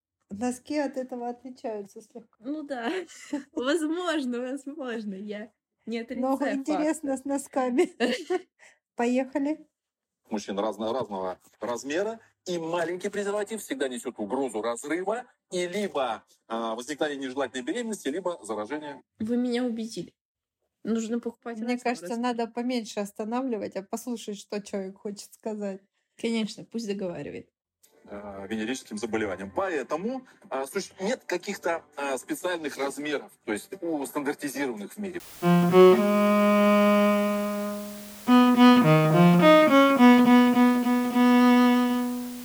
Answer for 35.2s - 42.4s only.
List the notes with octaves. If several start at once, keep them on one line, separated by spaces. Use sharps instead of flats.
F3
F#3
G#3
B3
B3
D#3
F3
D#4
C#4
B3
B3
B3
B3
B3